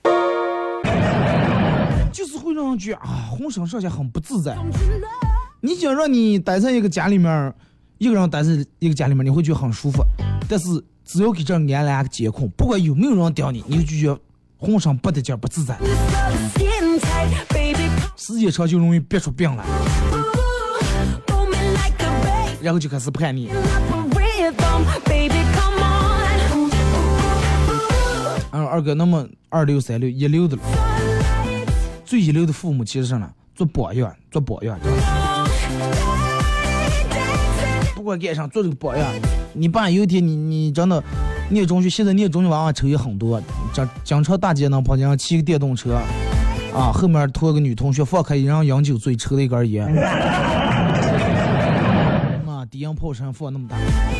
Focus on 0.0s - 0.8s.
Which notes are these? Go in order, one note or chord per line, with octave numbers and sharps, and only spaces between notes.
F4 A#4 C#5 D#5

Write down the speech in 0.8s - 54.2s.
就是会让人觉得啊，浑身上下很不自在。你想让你待在一个家里面，一个人待在一个家里面，你会觉得很舒服。但是只要给这安两个监控，不管有没有人盯你，你就觉得浑身不得劲儿，不自在。时间长就容易憋出病来，然后就开始叛逆。嗯，二哥，那么二六三六一流的了，最一流的父母其实是呢，做榜样，做榜样。不管干啥，做这个榜样。你爸有一天你你真的念中学，现在念中学娃娃抽也很多，讲讲车大街能碰见骑个电动车，啊，后面拖个女同学放开一人饮酒醉，抽了一根烟。啊，低音炮声放那么大。